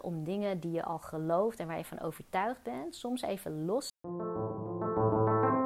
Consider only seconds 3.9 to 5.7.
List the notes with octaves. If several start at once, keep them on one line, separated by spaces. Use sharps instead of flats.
F3
A3
A2
A2
F3
A3
A2
A2
A3
C4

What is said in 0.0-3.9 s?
Om dingen die je al gelooft en waar je van overtuigd bent, soms even los